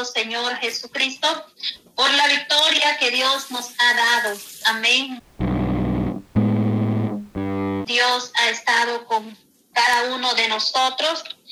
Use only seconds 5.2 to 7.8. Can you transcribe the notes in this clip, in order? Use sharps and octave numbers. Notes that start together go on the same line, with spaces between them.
B1 G2
A2 G#3 B3
G2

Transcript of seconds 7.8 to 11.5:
Dios ha estado con cada uno de nosotros